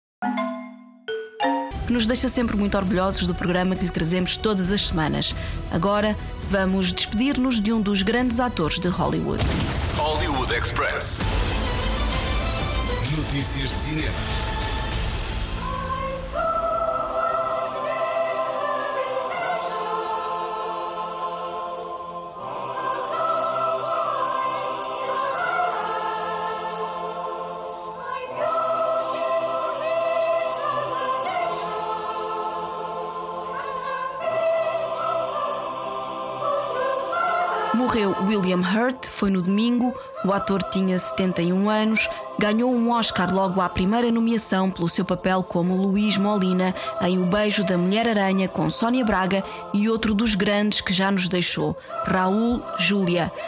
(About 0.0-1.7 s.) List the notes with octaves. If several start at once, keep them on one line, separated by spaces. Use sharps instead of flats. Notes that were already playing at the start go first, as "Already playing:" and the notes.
G#3 B3 C4
E5 C6
A4
C#4 C5 F5 G#5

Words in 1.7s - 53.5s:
que nos deixa sempre muito orgulhosos do programa que lhe trazemos todas as semanas. Agora vamos despedir-nos de um dos grandes atores de Hollywood. Hollywood Express. Notícias de cinema. William Hurt, foi no domingo. O ator tinha 71 anos, ganhou um Oscar logo à primeira nomeação pelo seu papel como Luís Molina em O Beijo da Mulher-Aranha com Sónia Braga e outro dos grandes que já nos deixou, Raul Júlia.